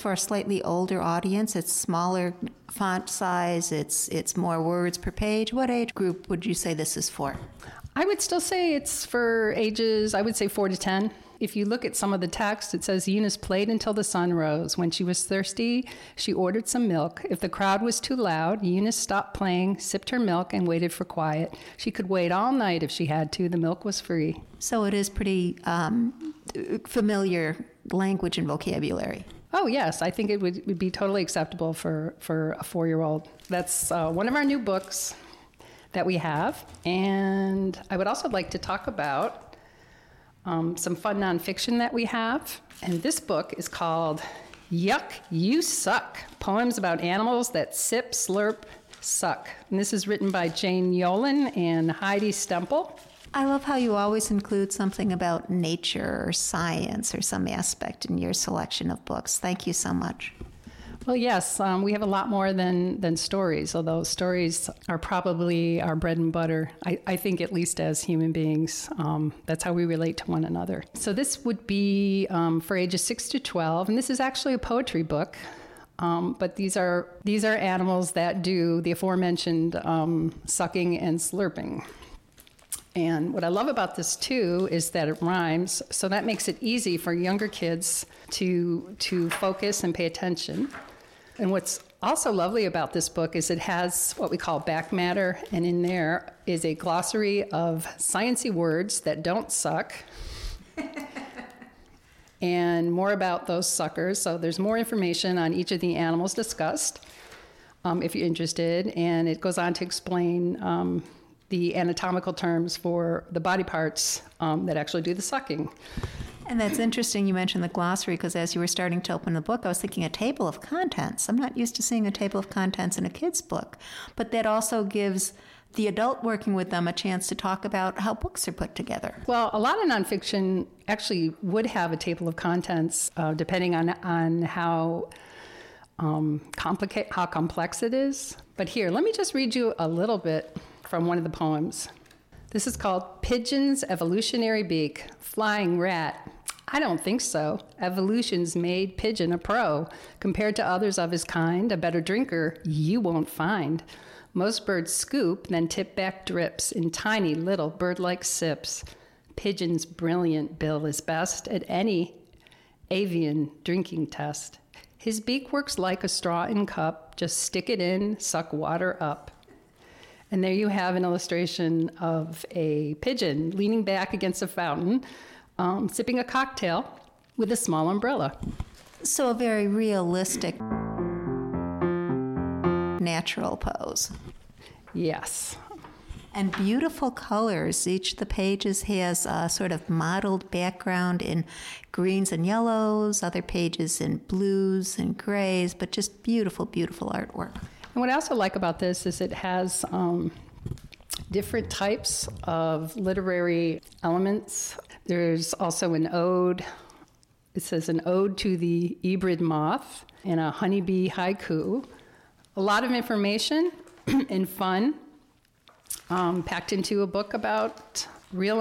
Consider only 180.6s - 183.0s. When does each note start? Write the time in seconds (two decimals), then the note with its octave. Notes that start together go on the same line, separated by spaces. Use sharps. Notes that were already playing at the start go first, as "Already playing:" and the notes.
Already playing: A2
180.71 A1
180.98 F3
181.27 C3
181.53 F2
181.81 F3
182.09 C3
182.36 F2
182.64 F3